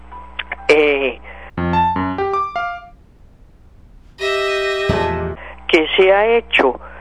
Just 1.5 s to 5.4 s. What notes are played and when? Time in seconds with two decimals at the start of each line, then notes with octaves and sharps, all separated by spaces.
1.57 F2
1.73 A5
1.96 F#2
2.18 G4
2.34 D6
2.56 F5
4.19 G4 D#5 E5
4.89 E2 A#2 F3 G#3 A3